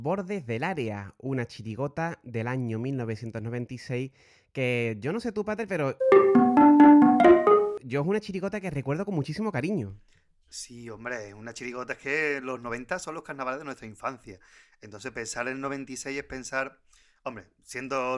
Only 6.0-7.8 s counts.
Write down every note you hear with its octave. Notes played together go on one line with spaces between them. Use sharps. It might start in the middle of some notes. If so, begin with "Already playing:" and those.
Already playing: C5
G4
B3
D4
D4
B3
F5
F4 D#5
G#4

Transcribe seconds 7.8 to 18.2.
yo es una chirigota que recuerdo con muchísimo cariño. Sí, hombre, una chirigota es que los 90 son los carnavales de nuestra infancia. Entonces pensar en el 96 es pensar, hombre, siendo